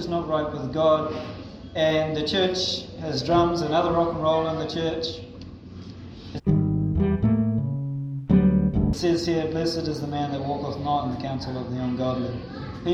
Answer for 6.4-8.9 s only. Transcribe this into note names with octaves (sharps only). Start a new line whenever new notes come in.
G#1 D#3 G3
E2 E3 G3
A2 A3 A#3
C#3
D2 F#3 G3 B3
E1 A1 D2 G2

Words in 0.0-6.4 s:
is not right with God, and the church has drums and other rock and roll in the church. It